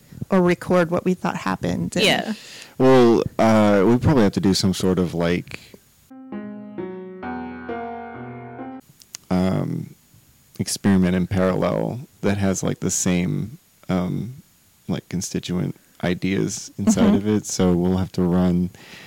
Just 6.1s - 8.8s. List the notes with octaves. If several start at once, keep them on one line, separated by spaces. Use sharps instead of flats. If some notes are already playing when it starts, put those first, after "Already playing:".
Already playing: C4
G#3
F#3
E2
A#3
B2
C4